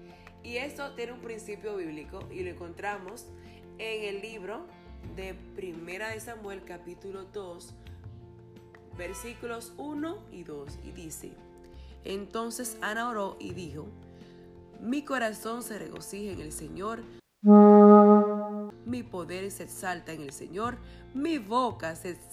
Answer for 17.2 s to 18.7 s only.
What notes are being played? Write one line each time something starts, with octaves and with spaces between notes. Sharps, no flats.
G#3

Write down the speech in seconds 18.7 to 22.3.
mi poder se exalta en el Señor, mi boca se,